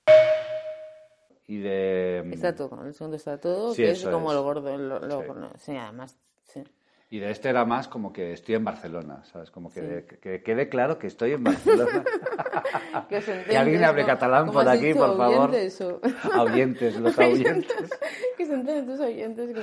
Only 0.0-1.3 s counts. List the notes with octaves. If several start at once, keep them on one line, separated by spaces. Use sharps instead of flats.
D#5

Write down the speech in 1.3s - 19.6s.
Y de. está todo, el segundo está todo, Sí, que es como es. lo gordo. Lo, lo- Sí. no, sí, además, sí. Y de este era más como que estoy en Barcelona, ¿sabes? Como que, que, que quede claro que estoy en Barcelona. Que, Que alguien hable ¿no? catalán ¿Cómo por aquí, por favor. oyentes o- Ahuyentes, los ahuyentes. que se entienden tus oyentes.